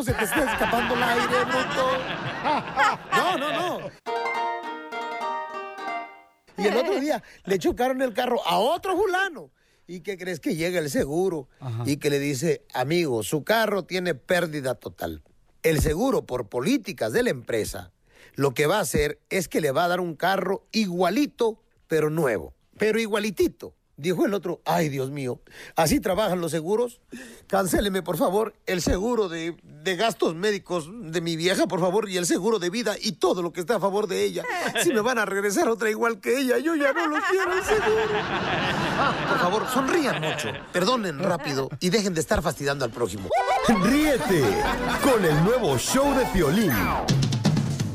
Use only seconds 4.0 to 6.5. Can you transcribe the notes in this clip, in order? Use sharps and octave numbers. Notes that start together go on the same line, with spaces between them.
F4 A#4 D#5 F5
G5
C6
F4 A#4 D#5 A#5
D#4 G4 A#4
D#4 G4 A#4 F5
D#5
F5
G4 D#5 A#5
G4 D#5
D#4 G4 C5 G5
F5